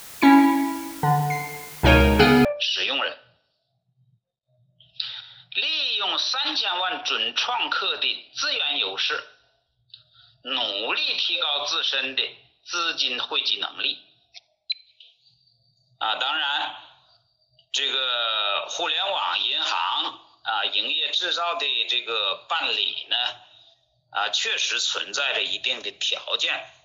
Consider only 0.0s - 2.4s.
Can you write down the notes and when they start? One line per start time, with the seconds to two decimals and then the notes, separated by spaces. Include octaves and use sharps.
0.22 C#4 E4 C#7
1.03 D3
1.30 C7
1.83 C#2 B2 D#4 A#4 C#5 D#7
2.19 C#3 B3 G#4 F#5 G5 F6